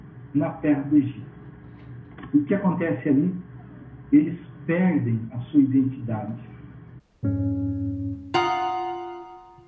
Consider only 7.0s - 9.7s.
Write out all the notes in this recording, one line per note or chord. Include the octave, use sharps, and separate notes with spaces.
F2 G#2 C#4
F4 F#5 A#5 D#6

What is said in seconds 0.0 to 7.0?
na terra do Egito. O que acontece ali? Eles perdem a sua identidade.